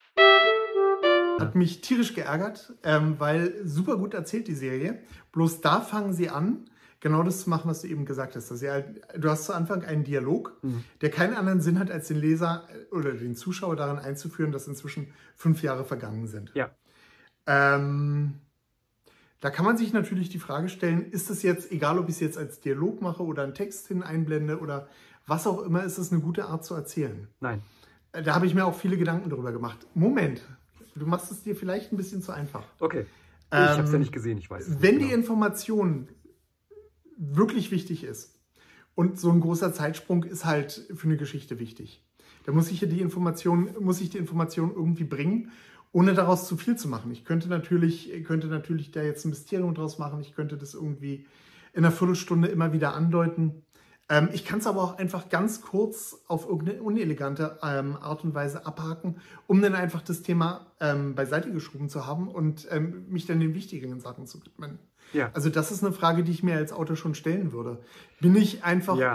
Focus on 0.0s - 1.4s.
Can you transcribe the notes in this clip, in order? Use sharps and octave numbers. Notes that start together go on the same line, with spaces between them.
G4 E5
A4
G4
F4 D5